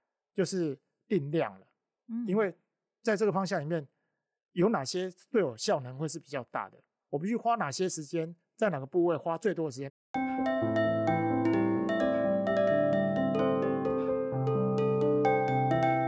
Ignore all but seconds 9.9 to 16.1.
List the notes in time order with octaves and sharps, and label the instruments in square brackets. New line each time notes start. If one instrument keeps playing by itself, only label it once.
[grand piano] C4 [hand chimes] G5
[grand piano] C4
[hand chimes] E5
[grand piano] A2
[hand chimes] E5
[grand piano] E3
[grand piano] E3 [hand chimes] G5
[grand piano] C4
[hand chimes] E4
[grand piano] G3 [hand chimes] G4
[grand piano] A2
[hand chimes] E5
[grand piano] C4 [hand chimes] D5
[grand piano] G3
[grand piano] G4 [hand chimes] E5
[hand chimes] D5
E5
[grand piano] D3
[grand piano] G3 [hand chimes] E5
[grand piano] C4 [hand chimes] E5
[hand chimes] A4
[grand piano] C4 [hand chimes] C5
[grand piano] C4 [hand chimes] G4
[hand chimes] A4 [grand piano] C5
[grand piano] C5
C3
[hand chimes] A4
[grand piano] G3
[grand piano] C3 [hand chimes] A4
[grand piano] D4 [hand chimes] A4
[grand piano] C5 [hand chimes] G5
[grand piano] C3 [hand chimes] G5
[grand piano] E3 [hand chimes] E5
[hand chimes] G5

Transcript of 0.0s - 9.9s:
就是定量了，嗯，因为在这个方向里面有哪些对我效能会是比较大的，我必须花哪些时间。在哪个部位花最多的时间？